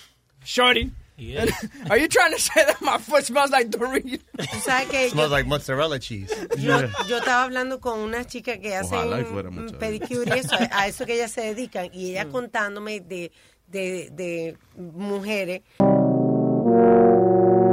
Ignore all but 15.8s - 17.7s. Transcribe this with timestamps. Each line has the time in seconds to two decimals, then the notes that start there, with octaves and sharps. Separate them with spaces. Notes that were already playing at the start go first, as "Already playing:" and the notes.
Already playing: C3 D#3 F#3 G3
16.15 A3
16.64 A#2 F#3 A#3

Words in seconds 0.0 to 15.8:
shorty. Are you trying to say that my foot smells like Doritos? Yo, Smells like mozzarella cheese. yo, yo estaba hablando con una chica que hace pedicure y eso, a, a eso que ellas se dedican, y ella contándome de, de, de mujeres